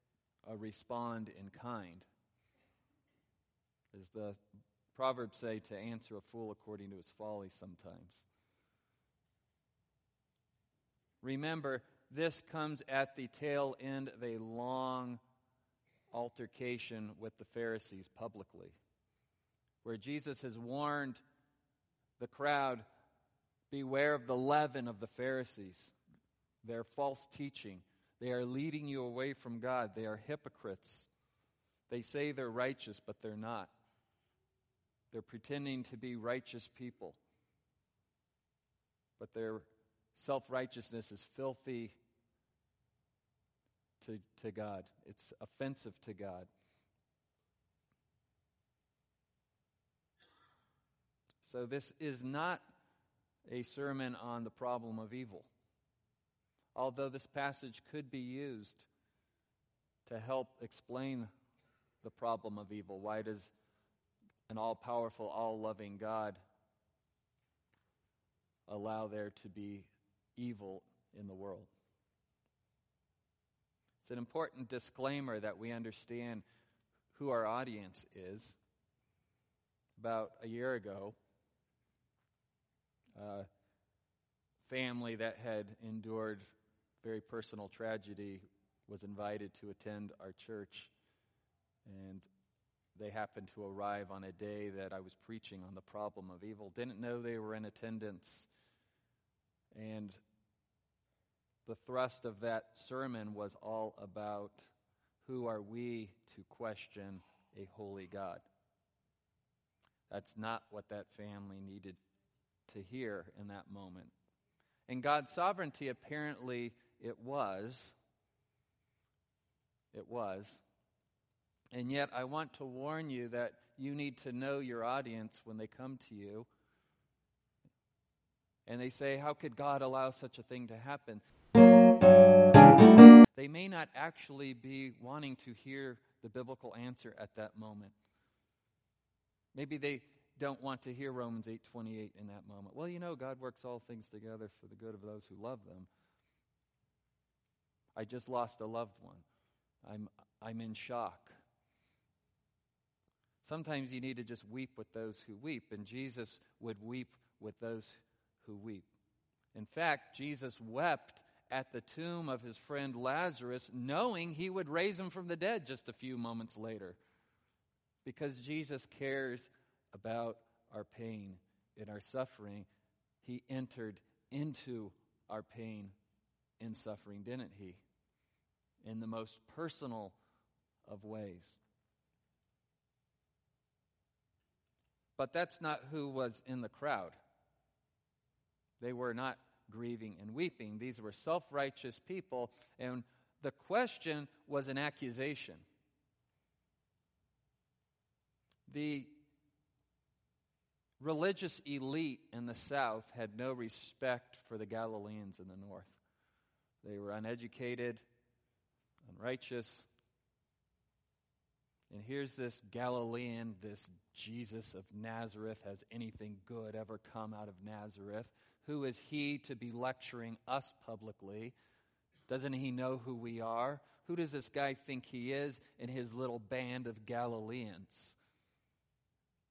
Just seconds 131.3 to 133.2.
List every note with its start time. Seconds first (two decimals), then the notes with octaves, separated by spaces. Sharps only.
131.55 F#3 A#3
132.01 G2 F#3
132.54 C#3 E3 G#3 D4 G4 G#4
132.78 G3 A3 D#4 E4 F#4
132.98 A#3 B3 D4 F#4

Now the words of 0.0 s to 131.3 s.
a respond in kind. As the Proverbs say, to answer a fool according to his folly sometimes. Remember, this comes at the tail end of a long altercation with the Pharisees publicly, where Jesus has warned the crowd beware of the leaven of the Pharisees, their false teaching. They are leading you away from God, they are hypocrites. They say they're righteous, but they're not. They're pretending to be righteous people, but their self righteousness is filthy to, to God, it's offensive to God. So, this is not a sermon on the problem of evil, although this passage could be used to help explain the problem of evil. Why does an all powerful, all loving God allow there to be evil in the world? It's an important disclaimer that we understand who our audience is. About a year ago, a family that had endured very personal tragedy was invited to attend our church. And they happened to arrive on a day that I was preaching on the problem of evil. Didn't know they were in attendance. And the thrust of that sermon was all about who are we to question a holy God. That's not what that family needed to hear in that moment. In God's sovereignty, apparently, it was. It was. And yet, I want to warn you that you need to know your audience when they come to you and they say, How could God allow such a thing to happen?